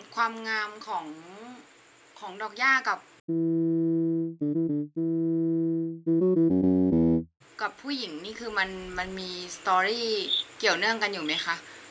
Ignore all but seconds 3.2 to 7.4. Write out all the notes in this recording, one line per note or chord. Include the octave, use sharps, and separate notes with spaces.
E3
D3
E3
D3
E3
E3
F#3
E3
F#2
F#2
E2